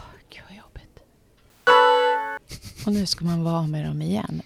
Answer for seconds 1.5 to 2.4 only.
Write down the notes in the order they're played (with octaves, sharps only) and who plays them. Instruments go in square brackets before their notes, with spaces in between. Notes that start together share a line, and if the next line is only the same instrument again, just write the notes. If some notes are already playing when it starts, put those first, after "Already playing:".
[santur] C#4 A4 A5 [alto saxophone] B4 [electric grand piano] B5 E6 F#6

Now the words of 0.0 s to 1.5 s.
gud vad jobbigt.